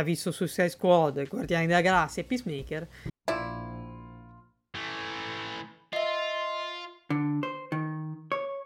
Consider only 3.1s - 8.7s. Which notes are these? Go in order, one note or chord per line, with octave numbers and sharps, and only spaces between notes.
A#1 E4 F4 D5 E5
E3 A3
F4 D#5 E5
D3
C5
D#3
C#5